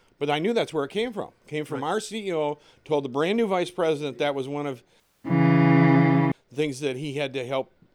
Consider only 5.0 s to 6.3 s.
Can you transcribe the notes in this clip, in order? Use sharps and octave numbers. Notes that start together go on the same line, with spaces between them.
C#3 E3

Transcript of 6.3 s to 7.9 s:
the things that he had to help